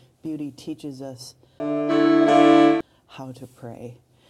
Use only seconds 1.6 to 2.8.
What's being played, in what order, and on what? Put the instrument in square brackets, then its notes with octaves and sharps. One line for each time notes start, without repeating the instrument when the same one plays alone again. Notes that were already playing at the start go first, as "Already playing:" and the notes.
Already playing: [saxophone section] D3 [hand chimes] E5
[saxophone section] D3 A3 E4
[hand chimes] E5
[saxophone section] D3 A3 E4 [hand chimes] F5